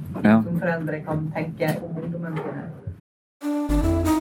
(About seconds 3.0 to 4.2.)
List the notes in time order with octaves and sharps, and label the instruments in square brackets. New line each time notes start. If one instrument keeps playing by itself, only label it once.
[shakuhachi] D4
[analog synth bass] G#1 [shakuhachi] D4
[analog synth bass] F2 [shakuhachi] E4
[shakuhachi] D#4